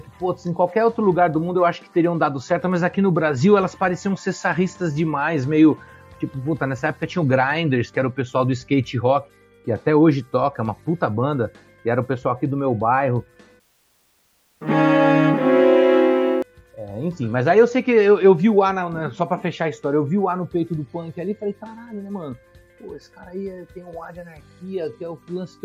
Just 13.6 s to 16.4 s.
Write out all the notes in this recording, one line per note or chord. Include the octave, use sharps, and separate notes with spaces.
D#3 C#4
C4 C#4 E4 F#4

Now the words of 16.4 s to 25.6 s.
É, enfim, mas aí eu sei que eu, eu vi o A, na, só pra fechar a história, eu vi o A no peito do punk ali e falei, caralho, né, mano? Pô, esse cara aí é, tem um A de anarquia, que é o lance que